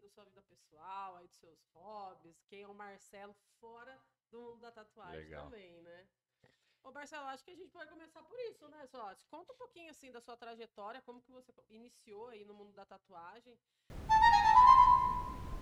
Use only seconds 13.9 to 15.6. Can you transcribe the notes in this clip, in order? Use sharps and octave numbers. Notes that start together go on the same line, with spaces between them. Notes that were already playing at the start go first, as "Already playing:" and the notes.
A5
A#5
G#5
A5
B5
C6
B5